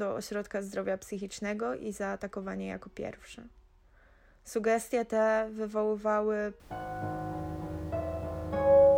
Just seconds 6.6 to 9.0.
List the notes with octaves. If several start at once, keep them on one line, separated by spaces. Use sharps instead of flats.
G#1 F#5
G#1
E2
E2
G#1 E5
G#1
G#3 C#5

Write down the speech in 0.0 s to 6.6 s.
do ośrodka zdrowia psychicznego i zaatakowanie jako pierwsze. Sugestie te wywoływały